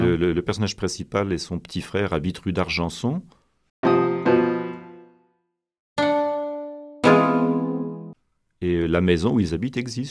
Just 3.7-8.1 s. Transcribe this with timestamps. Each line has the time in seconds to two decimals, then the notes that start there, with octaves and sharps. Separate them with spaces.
3.83 C3 F3 D#6
4.25 B2 F3 B3
5.98 D4 F#5
7.04 E3 G#3 B3 C4 F4 G#4